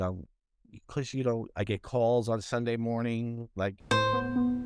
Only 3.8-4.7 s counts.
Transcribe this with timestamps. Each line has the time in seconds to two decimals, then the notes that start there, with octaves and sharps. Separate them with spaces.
3.91 A2 C5
4.13 B3
4.36 B3